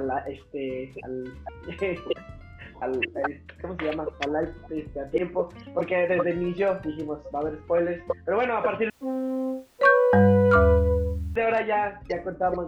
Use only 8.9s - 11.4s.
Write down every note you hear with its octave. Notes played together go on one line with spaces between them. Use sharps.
C4
B4 C#5 C#6 G6
G2 G3
D#2 D6 F6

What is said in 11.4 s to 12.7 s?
de ahora ya, ya contamos,